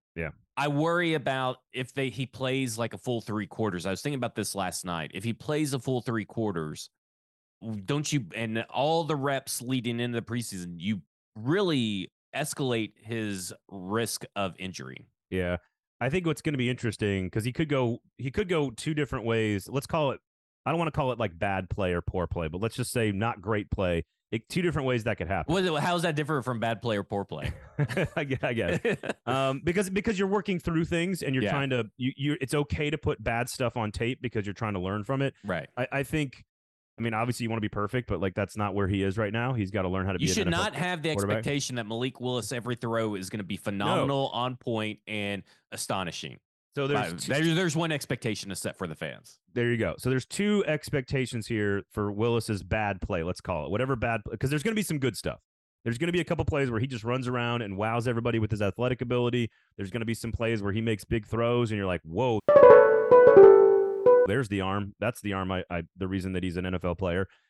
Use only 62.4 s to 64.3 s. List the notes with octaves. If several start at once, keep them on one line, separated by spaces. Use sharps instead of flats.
D5
C#5
B4
A4 C#5
B4
A4 C#5
G4
A4
B4